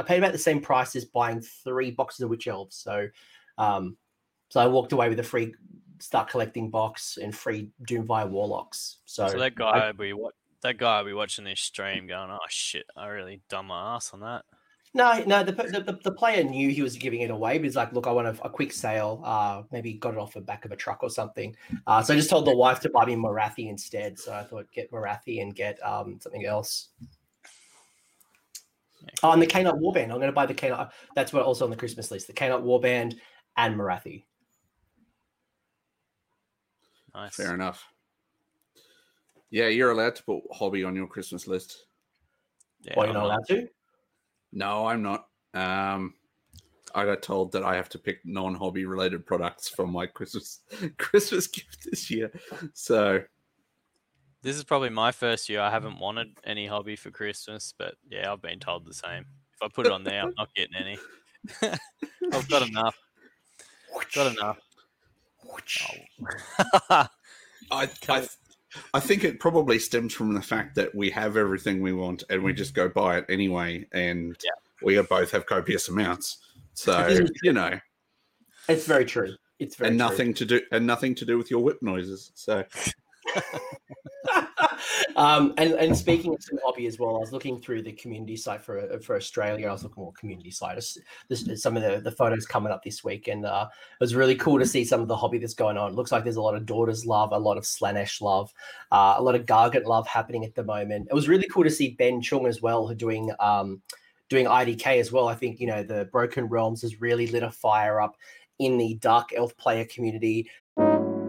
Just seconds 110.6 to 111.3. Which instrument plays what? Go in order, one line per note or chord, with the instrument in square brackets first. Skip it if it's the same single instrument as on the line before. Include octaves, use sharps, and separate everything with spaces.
[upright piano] G#2 F#3 A3 C#4 E4 [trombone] D#4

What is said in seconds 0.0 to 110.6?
I paid about the same price as buying three boxes of Witch Elves. So, um, so I walked away with a free start collecting box and free Doomfire Warlocks. So, So that guy be what that guy be watching this stream going, Oh shit, I really done my ass on that. No, no, the, the, the player knew he was giving it away, but he's like, look, I want a, a quick sale. Uh, maybe got it off the back of a truck or something. Uh, so I just told the wife to buy me Morathi instead. So I thought get Morathi and get um, something else. Oh, and the Khainite Warband. I'm going to buy the Khainite. That's what also on the Christmas list. The Khainite Warband and Morathi. Nice. Fair enough. Yeah, you're allowed to put hobby on your Christmas list. Yeah, Why you're I'm not allowed to? No, I'm not. Um, I got told that I have to pick non-hobby related products for my Christmas Christmas gift this year. So This is probably my first year. I haven't wanted any hobby for Christmas, but yeah, I've been told the same. If I put it on there, I'm not getting any. I've got enough. Got enough. I, I, I think it probably stems from the fact that we have everything we want and we just go buy it anyway, and Yeah. we both have copious amounts. So you know, It's very true. It's very and true. nothing to do and nothing to do with your whip noises. So um, and and speaking of some hobby as well, I was looking through the community site for for Australia. I was looking more community site. This, some of the, the photos coming up this week, and uh, it was really cool to see some of the hobby that's going on. It looks like there's a lot of daughters love, a lot of Slaanesh love, uh, a lot of Gargant love happening at the moment. It was really cool to see Ben Chung as well, who doing. Um, Doing IDK as well. I think, you know, the Broken Realms has really lit a fire up in the Dark Elf player community.